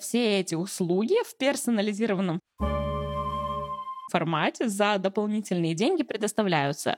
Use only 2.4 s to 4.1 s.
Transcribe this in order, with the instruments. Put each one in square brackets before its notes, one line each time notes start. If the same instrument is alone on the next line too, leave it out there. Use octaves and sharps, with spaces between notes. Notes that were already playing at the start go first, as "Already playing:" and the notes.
[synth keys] D2 G#3 D5 [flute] C6